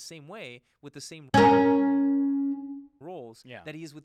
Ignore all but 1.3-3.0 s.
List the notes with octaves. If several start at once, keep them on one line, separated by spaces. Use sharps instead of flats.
C#4 A#4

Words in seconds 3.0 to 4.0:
roles yeah. that he is with